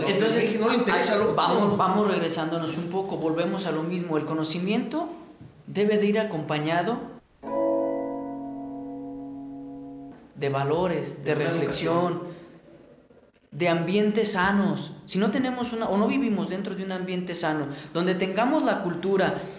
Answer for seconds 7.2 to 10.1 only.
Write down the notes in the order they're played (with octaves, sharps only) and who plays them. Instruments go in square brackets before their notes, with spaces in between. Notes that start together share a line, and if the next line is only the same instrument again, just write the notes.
[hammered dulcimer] C#3 A#3 E4 B4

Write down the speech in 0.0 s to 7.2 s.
Entonces, que no le interesa al otro. Vamos, vamos regresándonos un poco, volvemos a lo mismo. El conocimiento debe de ir acompañado